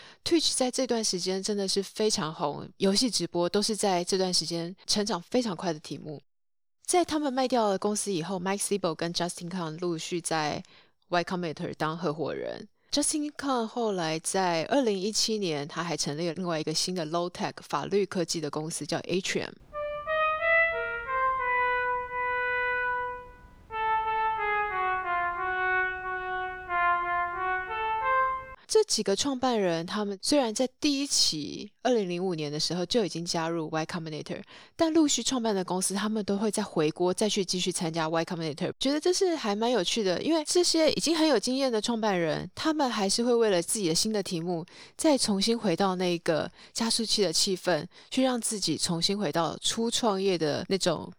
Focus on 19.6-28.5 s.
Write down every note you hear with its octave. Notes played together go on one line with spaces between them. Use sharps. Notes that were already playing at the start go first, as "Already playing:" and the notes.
D5
D#5
E5
A#4
C5
B4
B4
A4
A4
G#4
F#4
F4
F#4
F#4
F4
F4
F#4
A4
C5